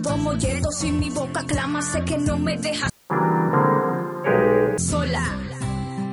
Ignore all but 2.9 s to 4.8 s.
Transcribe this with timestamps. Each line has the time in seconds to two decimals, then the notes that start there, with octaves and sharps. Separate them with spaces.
3.10 C#3 E3 F#3 G3 A#3 D4
3.53 D3 G3 G#3 A#3 C4
3.89 F3
4.24 B1 G#3 G4 G#4 A#4 C#5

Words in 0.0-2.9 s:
dos molletos y mi boca clama, sé que no me deja